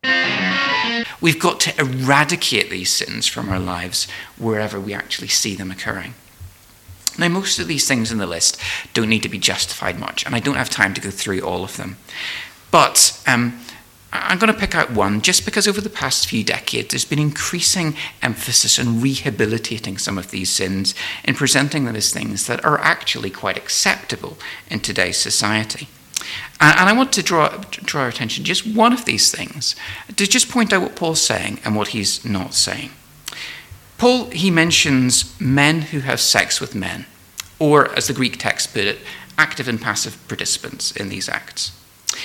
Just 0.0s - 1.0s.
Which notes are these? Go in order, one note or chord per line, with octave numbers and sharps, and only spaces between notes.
C4 F4
C3 G#3
F#2
C#4 D#4
A4 B4
A#3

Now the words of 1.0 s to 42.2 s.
We've got to eradicate these sins from our lives wherever we actually see them occurring. Now, most of these things in the list don't need to be justified much, and I don't have time to go through all of them. But um, I'm going to pick out one just because over the past few decades there's been increasing emphasis on rehabilitating some of these sins and presenting them as things that are actually quite acceptable in today's society. And I want to draw, draw our attention just one of these things to just point out what Paul's saying and what he's not saying. Paul, he mentions men who have sex with men, or as the Greek text put it, active and passive participants in these acts.